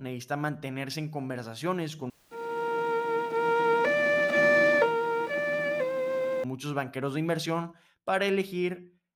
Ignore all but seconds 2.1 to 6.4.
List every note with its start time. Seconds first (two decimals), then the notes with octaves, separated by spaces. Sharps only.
2.36 A#4
3.35 A#4
3.84 D5
4.33 D5
4.82 A#4
5.30 D5
5.79 C5